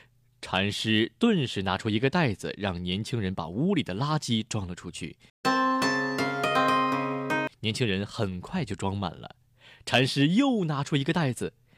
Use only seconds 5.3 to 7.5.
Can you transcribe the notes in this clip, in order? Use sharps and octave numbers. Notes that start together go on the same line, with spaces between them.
C4 A5
C#3 A5
C#3 F5
D#5
C4
D#5
C#3
D#4